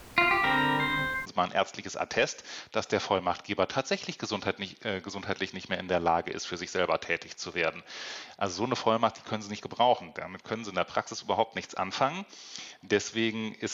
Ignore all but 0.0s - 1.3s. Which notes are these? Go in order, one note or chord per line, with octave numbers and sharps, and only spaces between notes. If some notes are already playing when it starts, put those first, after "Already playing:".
F4
G4
D3 G3 C4 A#4
C5